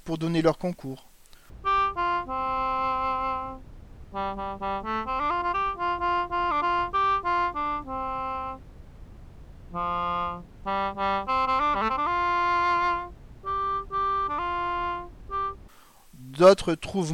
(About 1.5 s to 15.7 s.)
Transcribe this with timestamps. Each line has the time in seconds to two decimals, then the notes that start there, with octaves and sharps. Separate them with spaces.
1.66 G4
1.97 F4
2.27 C4
4.15 G3
4.37 G3
4.61 G3
4.85 A3
5.07 C4
5.20 D4
5.31 F4
5.43 F4
5.54 G4
5.78 F4
6.00 F4
6.32 F4
6.51 D4
6.62 F4
6.94 G4
7.25 F4
7.55 D4
7.87 C4
9.73 F3
10.66 G3
10.98 G3
11.28 C4
11.47 C4
11.60 D4
11.75 G3
11.82 A3
11.90 C4
11.98 D4
12.07 F4
13.46 G4
13.92 G4
14.29 D4
14.39 F4
15.31 G4